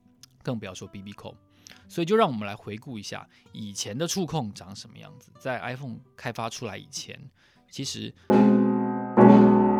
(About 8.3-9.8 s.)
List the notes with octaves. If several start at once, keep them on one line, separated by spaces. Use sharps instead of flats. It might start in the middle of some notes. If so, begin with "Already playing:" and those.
Already playing: B2 G#3 C4
B1 B2 G#3 C#4